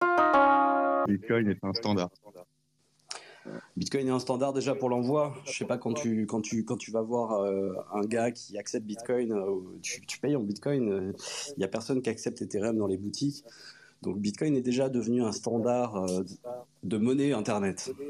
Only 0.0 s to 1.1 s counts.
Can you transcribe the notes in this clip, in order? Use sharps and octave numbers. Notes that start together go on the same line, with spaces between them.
F4
D#4
C#4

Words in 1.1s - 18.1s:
Bitcoin est un standard. Bitcoin est un standard déjà pour l'envoi. Je sais pas quand tu quand tu quand tu vas voir euh, un gars qui accepte Bitcoin, euh, tu, payes en Bitcoin. Il euh, y a personne qui accepte Ethereum dans les boutiques. Donc Bitcoin est déjà devenu un standard de monnaie Internet.